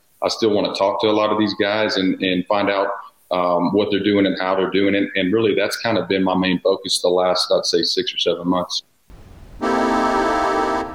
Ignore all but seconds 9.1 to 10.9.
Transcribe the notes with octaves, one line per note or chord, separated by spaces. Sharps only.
A#3 C4 D#4 E4 G4 A4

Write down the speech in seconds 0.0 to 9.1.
I still want to talk to a lot of these guys and, and find out um, what they're doing and how they're doing it. And really, that's kind of been my main focus the last, I'd say, six or seven months.